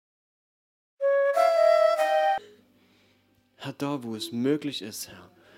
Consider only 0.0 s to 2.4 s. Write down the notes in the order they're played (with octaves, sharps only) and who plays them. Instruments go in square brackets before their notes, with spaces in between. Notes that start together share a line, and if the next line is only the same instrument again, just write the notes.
[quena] C#5
[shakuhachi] E5 [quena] F5
[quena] D#5
[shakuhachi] D#5 [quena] G5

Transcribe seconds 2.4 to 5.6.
Herr, da wo es möglich ist, Herr.